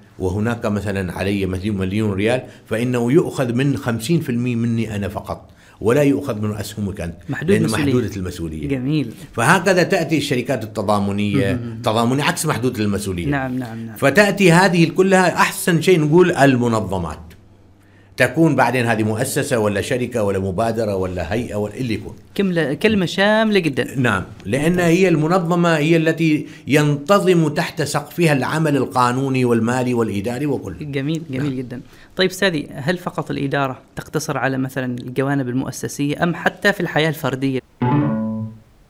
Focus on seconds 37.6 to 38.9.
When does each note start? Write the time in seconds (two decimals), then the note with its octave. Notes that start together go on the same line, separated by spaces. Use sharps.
37.82 B2
37.91 D3
38.01 A2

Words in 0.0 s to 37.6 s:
وهناك مثلا علي مليون مليون ريال فإنه يؤخذ من 50% مني أنا فقط. ولا يؤخذ من أسهمك أنت محدود لأن المسؤولية. محدودة المسؤولية. جميل. فهكذا تأتي الشركات التضامنية. تضامنية عكس محدودة المسؤولية. نعم نعم نعم. فتأتي هذه كلها أحسن شيء نقول المنظمات. تكون بعدين هذه مؤسسة ولا شركة ولا مبادرة ولا هيئة ولا اللي يكون. كلمه كلمة شاملة جدا. نعم لأن هي المنظمة هي التي ينتظم تحت سقفها العمل القانوني والمالي والإداري وكله جميل جميل نعم. جدا. طيب استاذي هل فقط الإدارة تقتصر على مثلا الجوانب المؤسسية أم حتى في الحياة الفردية